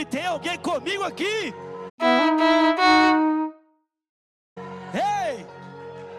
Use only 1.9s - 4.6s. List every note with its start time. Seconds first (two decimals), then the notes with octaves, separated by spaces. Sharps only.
2.01 B3 E4
2.20 D#4
2.39 E4
2.77 D#4 F#4